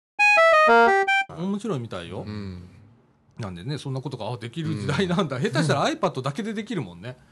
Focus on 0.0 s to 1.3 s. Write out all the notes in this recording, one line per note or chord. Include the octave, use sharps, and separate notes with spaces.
G#5
E5
D#5
A#3
G4
G5